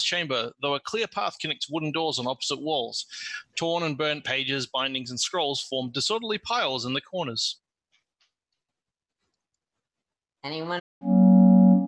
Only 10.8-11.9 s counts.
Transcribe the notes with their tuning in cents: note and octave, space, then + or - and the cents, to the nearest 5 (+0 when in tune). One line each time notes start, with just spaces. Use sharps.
F#3 +25 A#3 +25 C#4 -10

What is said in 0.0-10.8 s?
chamber, though a clear path connects wooden doors on opposite walls. Torn and burnt pages, bindings, and scrolls form disorderly piles in the corners. Anyone